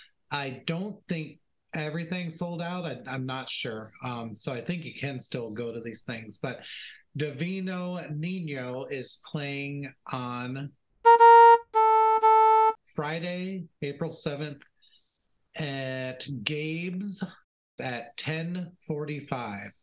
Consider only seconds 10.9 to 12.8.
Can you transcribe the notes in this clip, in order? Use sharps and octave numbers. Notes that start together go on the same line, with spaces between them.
A#4
A#4
A4
A4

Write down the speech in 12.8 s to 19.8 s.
Friday, April 7th at Gabe's at 1045.